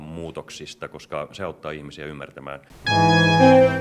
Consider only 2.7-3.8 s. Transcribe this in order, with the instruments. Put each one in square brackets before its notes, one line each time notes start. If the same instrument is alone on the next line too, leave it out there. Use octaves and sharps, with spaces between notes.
[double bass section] G#2 E3 [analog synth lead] G#5
[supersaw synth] C4 G5 [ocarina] C5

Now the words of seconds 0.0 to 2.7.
muutoksista, koska se auttaa ihmisiä ymmärtämään